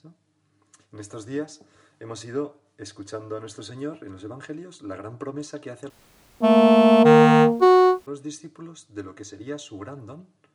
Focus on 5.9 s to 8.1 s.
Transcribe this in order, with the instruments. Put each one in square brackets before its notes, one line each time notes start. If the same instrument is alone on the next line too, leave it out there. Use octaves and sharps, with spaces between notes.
[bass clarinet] A3 [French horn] A#3
[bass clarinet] D#3
F#4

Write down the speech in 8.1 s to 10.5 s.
los discípulos de lo que sería su gran don,